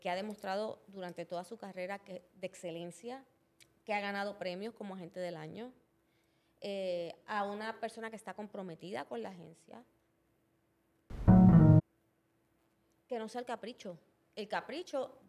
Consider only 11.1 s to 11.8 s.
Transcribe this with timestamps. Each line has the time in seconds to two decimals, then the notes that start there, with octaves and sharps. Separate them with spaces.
11.28 A2 F#3
11.49 A2 E3
11.59 D#3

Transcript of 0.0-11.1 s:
que ha demostrado durante toda su carrera que, de excelencia que ha ganado premios como agente del año, eh, a una persona que está comprometida con la agencia,